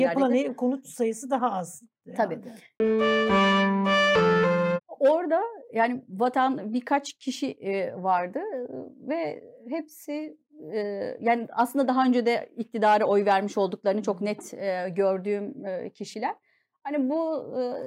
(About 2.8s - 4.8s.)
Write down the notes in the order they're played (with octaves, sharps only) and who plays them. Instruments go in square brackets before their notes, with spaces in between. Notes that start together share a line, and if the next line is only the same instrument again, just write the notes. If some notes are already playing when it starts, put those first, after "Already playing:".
Already playing: [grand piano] A3
[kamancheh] D5
[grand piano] G3 [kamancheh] D5
[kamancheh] D5
[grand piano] F3 [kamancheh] A4
[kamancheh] C5